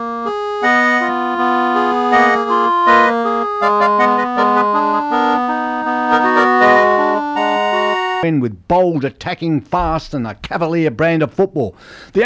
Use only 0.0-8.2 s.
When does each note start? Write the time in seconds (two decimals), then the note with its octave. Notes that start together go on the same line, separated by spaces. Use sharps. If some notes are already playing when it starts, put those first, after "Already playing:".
Already playing: A#3
0.25 G#4
0.63 B3 D#5 F#5
1.01 F4
1.38 B3
1.75 G#4
2.12 A#3 D#5 F#5
2.50 F4
2.86 A#3 B4 D#5
3.25 G#4
3.62 G#3 D5 F5
3.80 D5 F5
3.99 B3 D#5 F#5
4.18 B4 D#5
4.37 G#3 A#4 D5
4.55 G#4 B4
4.74 D4 G#4
4.93 G#4
5.11 B3 A#4
5.48 D#4
5.85 B3
6.11 A#4
6.24 F#4
6.36 A#4 D5
6.60 G#3 B4 D#5
6.98 D4
7.36 G#3 F#5 A#5
7.72 F#4